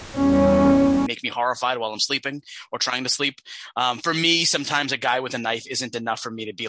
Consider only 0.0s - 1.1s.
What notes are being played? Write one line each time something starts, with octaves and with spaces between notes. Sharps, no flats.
E2 G3 C#4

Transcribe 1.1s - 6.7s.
make me horrified while I'm sleeping or trying to sleep. Um, for me, sometimes a guy with a knife isn't enough for me to be